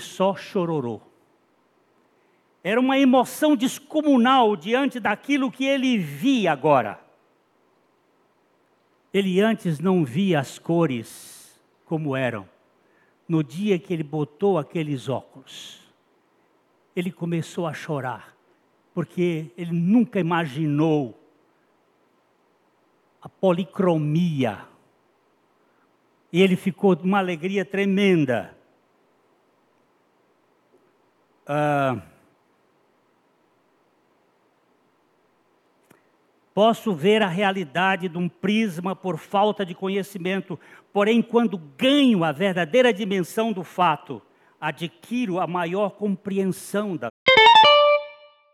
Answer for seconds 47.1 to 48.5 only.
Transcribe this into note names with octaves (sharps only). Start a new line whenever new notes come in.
C5
A4
A#5
A5
D5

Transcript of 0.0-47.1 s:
só chororô. Era uma emoção descomunal diante daquilo que ele via agora. Ele antes não via as cores como eram no dia que ele botou aqueles óculos, ele começou a chorar, porque ele nunca imaginou a policromia. E ele ficou de uma alegria tremenda. Ah, Posso ver a realidade de um prisma por falta de conhecimento, porém, quando ganho a verdadeira dimensão do fato, adquiro a maior compreensão da